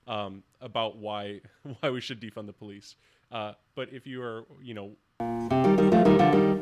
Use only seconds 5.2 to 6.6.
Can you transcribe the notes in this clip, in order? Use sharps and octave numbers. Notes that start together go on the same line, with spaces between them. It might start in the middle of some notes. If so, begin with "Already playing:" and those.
Already playing: A#2
C3
D#3 G3
D#3 G3
F3 A3
D#3 G3
D3 F3
D#3 G3